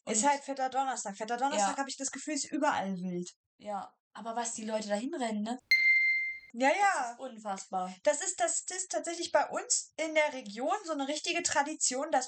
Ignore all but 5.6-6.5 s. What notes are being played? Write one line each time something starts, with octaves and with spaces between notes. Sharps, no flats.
C7